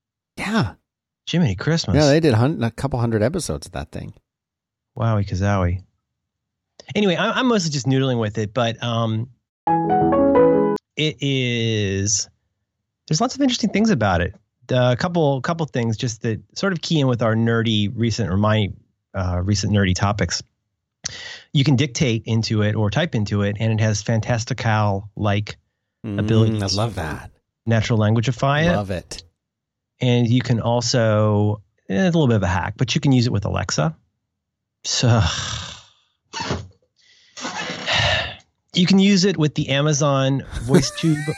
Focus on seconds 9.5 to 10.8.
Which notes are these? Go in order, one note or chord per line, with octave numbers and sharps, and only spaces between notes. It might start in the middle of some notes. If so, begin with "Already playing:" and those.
E3 G#5
G#3
F#5
E2
C#5
C#4
E3 B4
G#3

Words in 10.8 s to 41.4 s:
it is. There's lots of interesting things about it. A couple, couple things just that sort of key in with our nerdy recent or my uh, recent nerdy topics. You can dictate into it or type into it, and it has fantastical like abilities. Mm, I love that. natural languageify it. Love it. and you can also eh, it's a little bit of a hack, but you can use it with Alexa. So you can use it with the Amazon VoiceTube